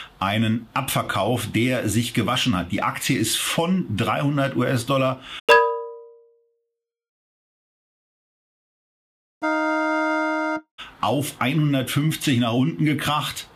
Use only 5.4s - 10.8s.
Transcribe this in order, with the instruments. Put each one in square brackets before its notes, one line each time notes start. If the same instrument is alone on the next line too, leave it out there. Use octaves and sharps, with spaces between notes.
[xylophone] A#4 D5 B5 D#6 G#6
[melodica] D#4 F5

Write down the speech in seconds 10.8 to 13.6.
auf 150 nach unten gekracht.